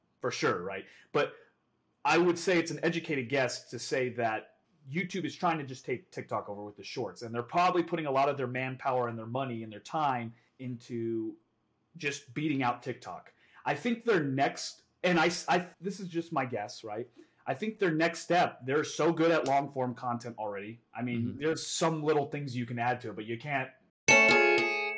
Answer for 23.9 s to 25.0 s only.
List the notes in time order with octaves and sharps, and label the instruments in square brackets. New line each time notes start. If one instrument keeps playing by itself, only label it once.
[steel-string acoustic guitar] A3 C#4 [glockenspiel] C#7 E7
[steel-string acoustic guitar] F4 G#4
G#4